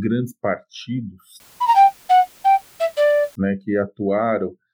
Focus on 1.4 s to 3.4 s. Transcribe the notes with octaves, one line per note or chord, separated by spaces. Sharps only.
B5
A#5
G5
F#5
G5
E5
D5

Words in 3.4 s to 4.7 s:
né, que atuaram